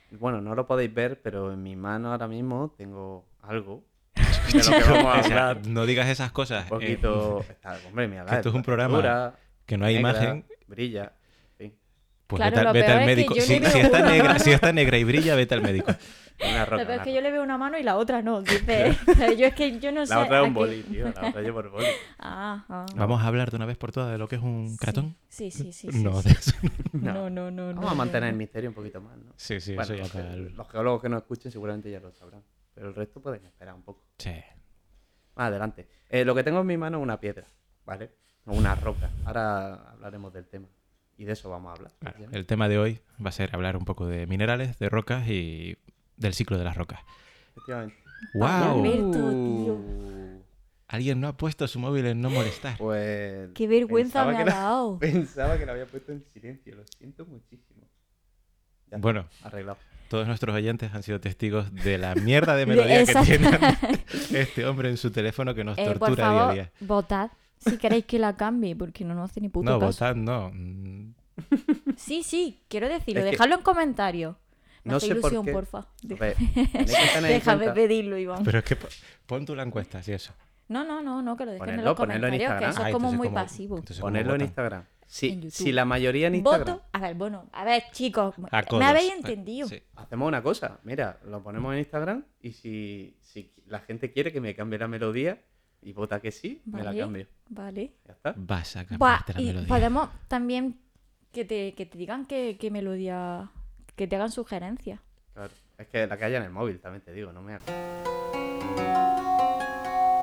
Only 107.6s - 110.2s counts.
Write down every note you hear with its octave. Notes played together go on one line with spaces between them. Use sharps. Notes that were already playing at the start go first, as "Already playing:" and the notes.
F3
B4
C#4
G2
F#3
F4
F#4
C4
G#5
F#4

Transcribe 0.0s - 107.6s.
Bueno, no lo podéis ver, pero en mi mano ahora mismo tengo algo de lo que vamos a hablar. no digas esas cosas. Un eh, poquito... está- hombre, mira, que esto es un programa textura, que no hay negra, imagen. Brilla. fin. pues Claro, vete, vete al es que médico. Si, si está negra, si está negra y brilla, vete al médico. Una roca. La verdad es que yo le veo una mano y la otra no. Dice, yo es que yo no sé. La otra es un boli, tío. La otra llevo el boli. Ah, ah. Vamos a hablar de una vez por todas de lo que es un cratón. Sí, sí, sí. sí, no, sí. de eso. No, no, no. Vamos no, a mantener el misterio un poquito más, ¿no? Sí, sí, Bueno, eso ya los, para ge- el- los geólogos que nos escuchen seguramente ya lo sabrán. Pero el resto pueden esperar un poco. Sí. Más adelante. Eh, lo que tengo en mi mano es una piedra, ¿vale? O una roca. Ahora hablaremos del tema. Y de eso vamos a hablar. Claro, el tema de hoy va a ser hablar un poco de minerales, de rocas y del ciclo de las rocas. Efectivamente. ¡Wow! Alberto, tío. Uh, Alguien no ha puesto su móvil en no molestar. Pues. Qué vergüenza me ha dado. Pensaba que lo había puesto en silencio. Lo siento muchísimo. Ya Bueno. Arreglado. Todos nuestros oyentes han sido testigos de la mierda de melodía que tiene este hombre en su teléfono que nos Eh, por tortura favor, día a día. votad si queréis que la cambie, porque no nos hace ni puto No, caso. votad no. Sí, sí, quiero decirlo. Es que- Dejadlo en comentarios. No hace sé por qué. porfa. Ver, en Déjame pedirlo, Iván. Pero es que po- pon tú la encuesta, si eso. No, no, no, no, que lo dejen en Ponedlo, los en comentarios, que Instagram. eso Ah, es como entonces muy como- pasivo. entonces ¿cómo Ponerlo en? Instagram. Si, En si la mayoría en Instagram. Voto. A ver, bueno, a ver, chicos, A me habéis entendido. Sí. Hacemos una cosa, mira, lo ponemos en Instagram y si, si la gente quiere que me cambie la melodía y vota que sí, me la cambio. Vale. Ya está. Vas a cambiarte la y melodía. podemos también que te, que te digan qué melodía, que te hagan sugerencias. Claro. Es que la que haya en el móvil, también te digo, no me voy a